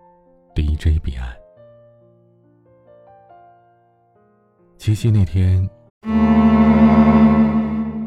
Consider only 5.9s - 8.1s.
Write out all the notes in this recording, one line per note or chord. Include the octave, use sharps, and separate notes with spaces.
D#2 A3